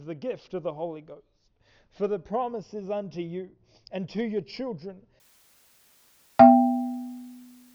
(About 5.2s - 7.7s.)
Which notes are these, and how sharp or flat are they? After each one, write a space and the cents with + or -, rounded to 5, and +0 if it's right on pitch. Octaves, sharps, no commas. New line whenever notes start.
B3 +10 E5 +35 G5 +5